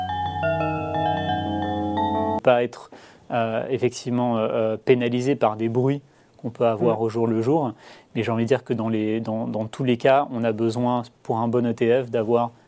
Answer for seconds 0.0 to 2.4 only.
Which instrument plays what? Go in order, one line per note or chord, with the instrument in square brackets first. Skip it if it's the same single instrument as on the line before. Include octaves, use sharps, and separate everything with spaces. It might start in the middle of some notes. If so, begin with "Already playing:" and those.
Already playing: [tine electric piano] F#2 [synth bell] F#5
[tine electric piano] G#1 [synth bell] G#5
[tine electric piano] G#1 [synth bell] G#5
[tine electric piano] D#3 [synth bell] E5
[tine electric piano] D#3 [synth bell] D#5
[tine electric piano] G#1
[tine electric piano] G#1 [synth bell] G#5
[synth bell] F#5
[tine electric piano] F#2 [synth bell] G#5
[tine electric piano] G#2 [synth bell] F#5
[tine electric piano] G#2
[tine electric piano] G#2 [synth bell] G#5
[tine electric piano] C#4
[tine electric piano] A3 [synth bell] A5
[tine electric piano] A3